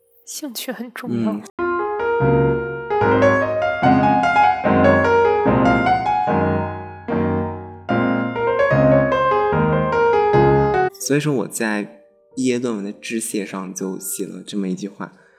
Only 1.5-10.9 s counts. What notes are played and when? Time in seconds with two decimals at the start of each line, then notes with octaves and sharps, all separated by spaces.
1.59 F4
1.79 G#4
1.99 A#4
2.20 C#2 C#3 F#3 A#3
2.90 G#4
3.01 G#2 F#3 C4 A#4
3.11 C5
3.22 C#5
3.42 D#5
3.62 F5
3.82 F2 C#3 G#3 F#5
4.03 G#5
4.23 F5
4.36 G#5
4.43 F#5
4.64 F#2 D#3 G#3 C4
4.84 C#5
5.04 A#4
5.25 G#4
5.45 C2 A#2 F3 G#3 C4
5.65 F5
5.86 F#5
6.06 G#5
6.27 F#2 D#3 G#3
7.08 F#2 D#3 A#3
7.89 A#2 G#3 C4 F5
8.36 A#4
8.47 C5
8.59 C#5
8.70 C#2 C#3 G#3 C4 D#5
8.91 C#5
9.12 C5
9.31 G#4
9.52 D#2 D#3 G#3 A#4
9.73 C5
9.92 A#4
10.13 G#4
10.33 C#2 C#3 F3 G#3 G#4
10.74 F#4